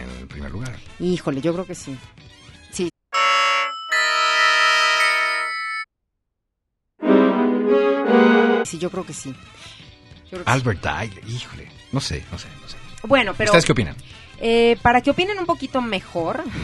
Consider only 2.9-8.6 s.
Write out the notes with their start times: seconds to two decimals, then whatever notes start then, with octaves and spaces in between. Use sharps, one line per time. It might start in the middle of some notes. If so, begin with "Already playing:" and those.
3.14 A#3 D4 C#5 E6
3.92 E4 A#4 D#5 A6 B6
5.00 C#7
7.02 G3 G#3 C4 D#4 E4
7.33 G#3 B3
7.66 C#4 G#4
8.05 G#3 A#3 G4 G#4 B4 F#5